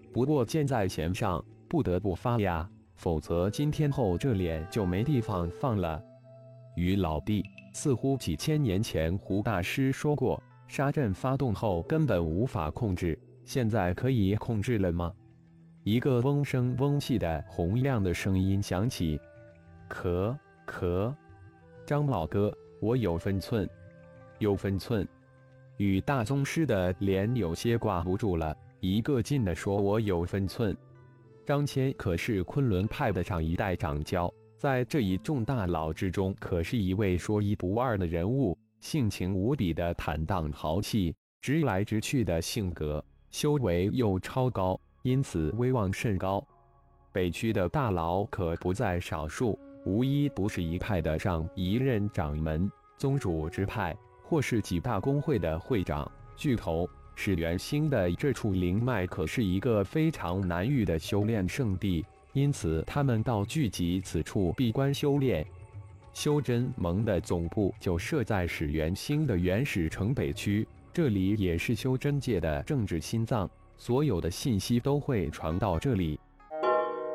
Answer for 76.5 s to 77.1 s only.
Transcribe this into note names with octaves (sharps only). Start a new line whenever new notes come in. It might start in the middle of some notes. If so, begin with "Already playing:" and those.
Already playing: D#3
F#4 B4 D#5 G#5 C#6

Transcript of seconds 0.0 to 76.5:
不过箭在弦上，不得不发呀，否则今天后这脸就没地方放了。于老弟，似乎几千年前胡大师说过，沙阵发动后根本无法控制，现在可以控制了吗？一个嗡声嗡气的洪亮的声音响起：“咳咳，张老哥，我有分寸，有分寸。”与大宗师的脸有些挂不住了，一个劲的说：“我有分寸。”张谦可是昆仑派的上一代掌教。在这一众大佬之中，可是一位说一不二的人物，性情无比的坦荡豪气，直来直去的性格，修为又超高，因此威望甚高。北区的大佬可不在少数，无一不是一派的上一任掌门、宗主之派，或是几大公会的会长、巨头。是元星的这处灵脉，可是一个非常难遇的修炼圣地。因此，他们到聚集此处闭关修炼。修真盟的总部就设在始元星的原始城北区，这里也是修真界的政治心脏，所有的信息都会传到这里。